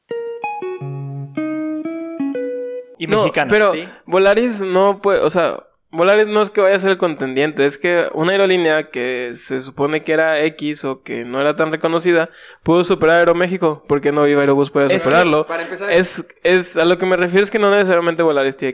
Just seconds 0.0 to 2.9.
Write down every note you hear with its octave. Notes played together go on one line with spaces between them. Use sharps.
A#4
G#5
F#4
C#3
D#4
E4
C#4
B4